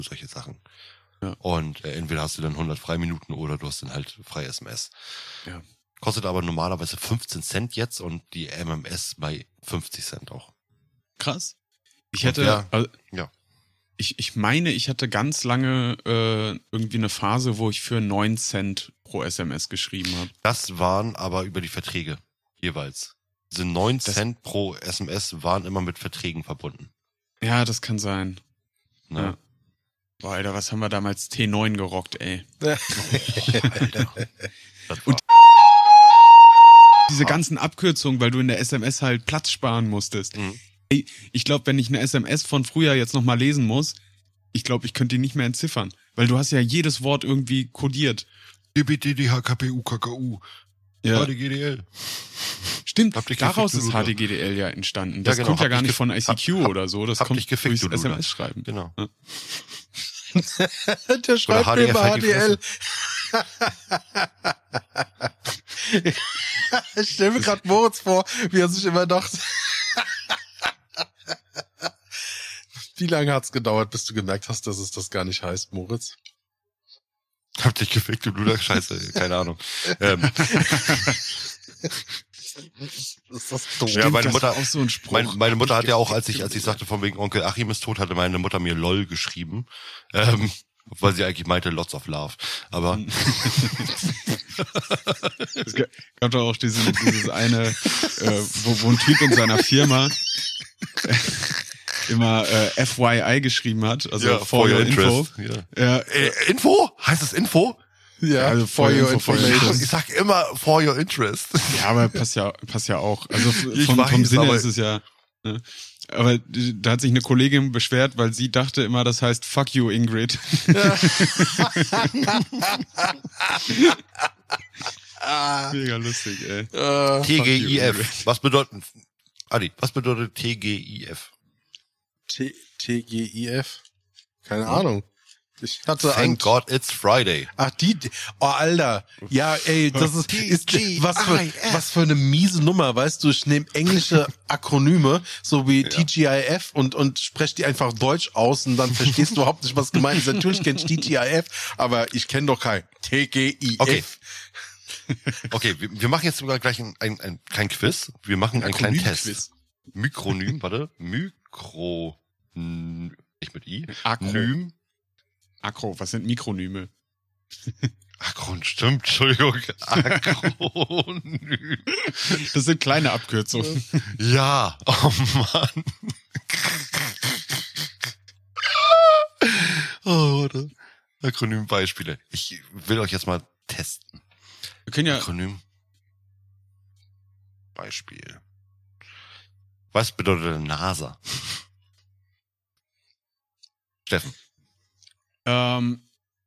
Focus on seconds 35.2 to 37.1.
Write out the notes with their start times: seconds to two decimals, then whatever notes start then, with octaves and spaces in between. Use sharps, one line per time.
35.29 A#5
35.57 G#5
35.84 G#5
36.10 A#5
36.51 A#5
36.91 G#5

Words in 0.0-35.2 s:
solche Sachen. Ja. Und äh, entweder hast du dann 100 Freiminuten oder du hast dann halt frei SMS. Ja. Kostet aber normalerweise 15 Cent jetzt und die MMS bei 50 Cent auch. Krass. Ich hätte, ja, also, ja ich, ich meine, ich hatte ganz lange äh, irgendwie eine Phase, wo ich für 9 Cent pro SMS geschrieben habe. Das waren aber über die Verträge jeweils. Diese 9 das, Cent pro SMS waren immer mit Verträgen verbunden. Ja, das kann sein. Ne? Ja. Boah, Alter, was haben wir damals T9 gerockt, ey. Alter. Und